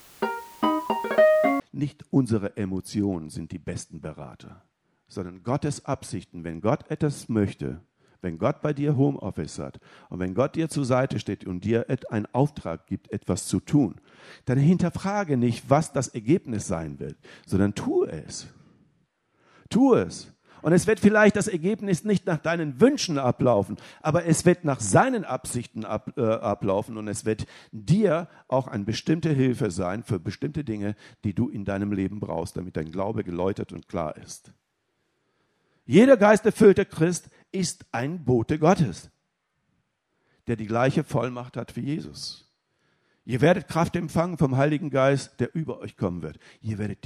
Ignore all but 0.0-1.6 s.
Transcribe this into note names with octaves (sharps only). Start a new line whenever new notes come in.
A#4 A#5
D#4 B5
A#5
A#4
C#5
D#5
C#4 F5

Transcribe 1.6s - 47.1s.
nicht unsere Emotionen sind die besten Berater, sondern Gottes Absichten. Wenn Gott etwas möchte, wenn Gott bei dir Homeoffice hat und wenn Gott dir zur Seite steht und dir einen Auftrag gibt, etwas zu tun, dann hinterfrage nicht, was das Ergebnis sein wird, sondern tu es. Tu es. Und es wird vielleicht das Ergebnis nicht nach deinen Wünschen ablaufen, aber es wird nach seinen Absichten ab, äh, ablaufen und es wird dir auch eine bestimmte Hilfe sein für bestimmte Dinge, die du in deinem Leben brauchst, damit dein Glaube geläutert und klar ist. Jeder geisterfüllte Christ ist ein Bote Gottes, der die gleiche Vollmacht hat wie Jesus. Ihr werdet Kraft empfangen vom Heiligen Geist, der über euch kommen wird. Ihr werdet